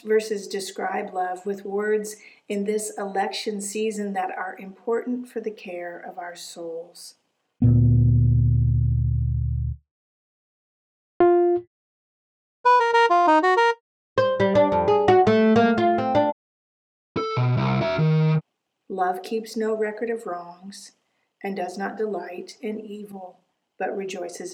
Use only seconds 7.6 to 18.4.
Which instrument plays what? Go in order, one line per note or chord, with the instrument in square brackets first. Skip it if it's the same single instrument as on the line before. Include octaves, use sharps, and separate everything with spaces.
[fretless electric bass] D2 A#2 B3
[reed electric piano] F4
[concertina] B4
A#4
A#4
F4
D#4
F#4
A#4
[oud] C5
G3
D4
F2
G#4
F#4
A3
A#3
F4
C4
D4
[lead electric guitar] A4
B2
C2
F#4 E5
D#3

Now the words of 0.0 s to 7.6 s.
verses describe love with words in this election season that are important for the care of our souls.